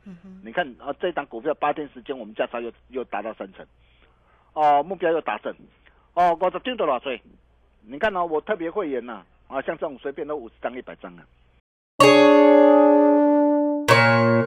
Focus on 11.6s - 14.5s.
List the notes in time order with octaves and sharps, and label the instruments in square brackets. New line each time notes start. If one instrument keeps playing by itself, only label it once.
[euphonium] D4 [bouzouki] G#4 C#5
[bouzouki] A#2 C#5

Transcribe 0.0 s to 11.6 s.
嗯哼，你看啊，这档股票八天时间，我们价差又又达到三成，哦，目标又达成，哦，我这丢多少岁？你看哦，我特别会员呐，啊，像这种随便都五十张、一百张啊。